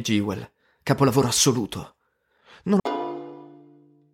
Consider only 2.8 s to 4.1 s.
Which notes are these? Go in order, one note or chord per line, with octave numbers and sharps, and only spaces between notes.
D3 F4 B4